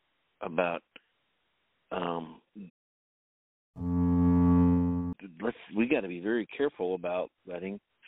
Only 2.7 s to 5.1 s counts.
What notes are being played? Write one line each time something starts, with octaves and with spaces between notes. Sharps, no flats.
F2